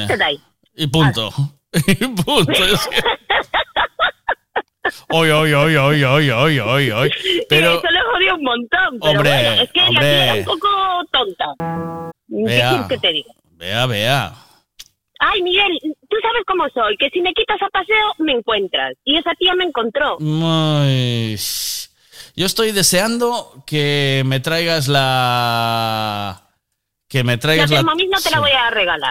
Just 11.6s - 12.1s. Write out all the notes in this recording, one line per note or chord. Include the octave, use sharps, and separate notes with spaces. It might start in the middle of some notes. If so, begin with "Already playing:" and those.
Already playing: E3
E3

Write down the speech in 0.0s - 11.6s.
te da ahí? Y punto. Y punto. Es que- Oy, oy, oy, oy, oy, oy, oy, oy. Pero, Eso le jodió un montón. Pero Hombre, bueno, es que la hombre. tía era un poco tonta.